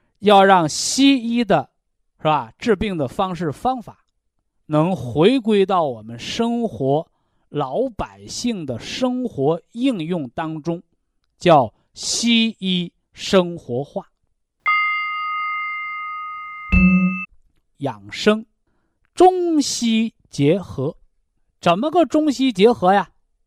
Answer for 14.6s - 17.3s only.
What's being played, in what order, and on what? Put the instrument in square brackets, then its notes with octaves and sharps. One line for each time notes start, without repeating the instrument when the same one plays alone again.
[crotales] D#6 C7
[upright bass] F3 F#3 [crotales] E7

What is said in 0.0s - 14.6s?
要让西医的，是吧？治病的方式方法。能回归到我们生活老百姓的生活应用当中，叫西医生活化